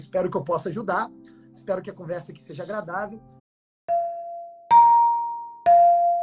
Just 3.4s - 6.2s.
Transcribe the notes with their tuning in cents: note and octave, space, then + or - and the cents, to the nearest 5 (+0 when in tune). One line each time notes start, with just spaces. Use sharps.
F5 -35
A#5 +10
F5 -15